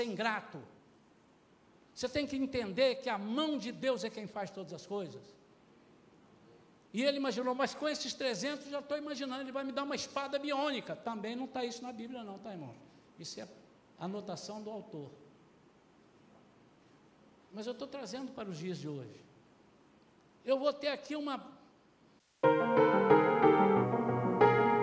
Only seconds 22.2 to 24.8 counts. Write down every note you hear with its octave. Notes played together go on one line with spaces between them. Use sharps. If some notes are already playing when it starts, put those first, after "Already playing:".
D#3 A#4 C5
A#3
D#3 A4 B4
G3
D#3 G#4 A#4
A#3
D#3 G4 A4
G3
B2
A#3
B2
F#3
B2 G#4 A#4
A#3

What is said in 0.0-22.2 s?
ingrato. Você tem que entender que a mão de Deus é quem faz todas as coisas. E ele imaginou, mas com esses 300 já estou imaginando, ele vai me dar uma espada biônica. Também não está isso na Bíblia, não, tá, irmão? Isso é anotação do autor. Mas eu estou trazendo para os dias de hoje. Eu vou ter aqui uma.